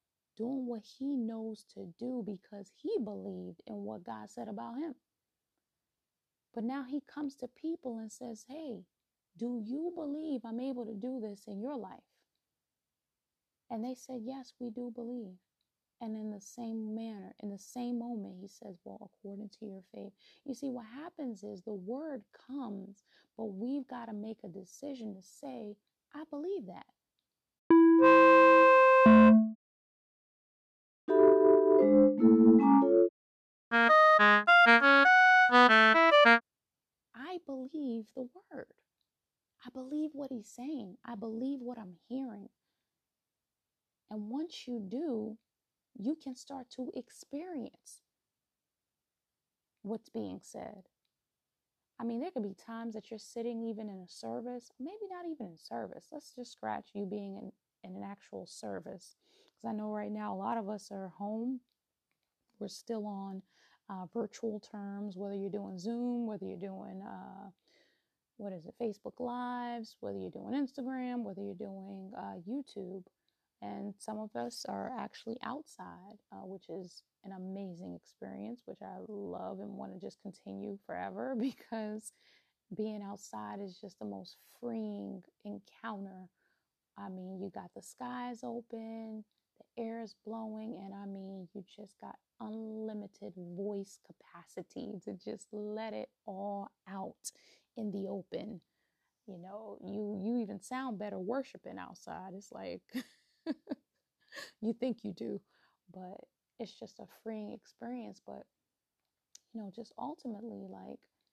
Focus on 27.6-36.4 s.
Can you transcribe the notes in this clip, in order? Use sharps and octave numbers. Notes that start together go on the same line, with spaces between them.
E4
C5
A3
D#4 F#4 G4 A4 E5 B5
G#3 D4 C5
A3 A#3 E4 A4
G#3 C#4 G#5 A#5 D6
F4 A4 C#5
A#3
D#5
G#3
F5
A#3
C#4
F#5
B3
A3
E4
D5
A#3